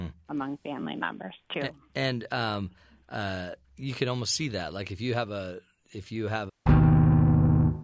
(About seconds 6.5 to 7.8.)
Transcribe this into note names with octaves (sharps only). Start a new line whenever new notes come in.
G#1 D#2 B2 D#3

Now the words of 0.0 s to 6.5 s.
among family members too. and um, uh, you can almost see that. Like if you have a if you have